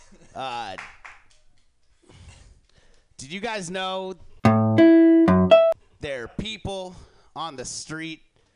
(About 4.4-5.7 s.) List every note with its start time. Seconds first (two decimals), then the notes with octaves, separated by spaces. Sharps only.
4.45 A2
4.78 E4
5.28 F#2
5.51 E5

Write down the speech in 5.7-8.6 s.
there are people on the street